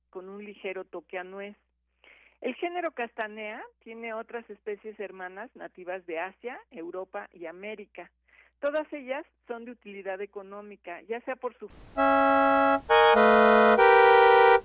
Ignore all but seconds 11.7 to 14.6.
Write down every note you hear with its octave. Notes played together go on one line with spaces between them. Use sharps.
C#4 E5
A#4 D#5 G#5 C#6 F#6
A3 B4 D#5 F5
G4 A#4 B4 G5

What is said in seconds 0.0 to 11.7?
con un ligero toque a nuez. El género castanea tiene otras especies hermanas nativas de Asia, Europa y América. Todas ellas son de utilidad económica, ya sea por su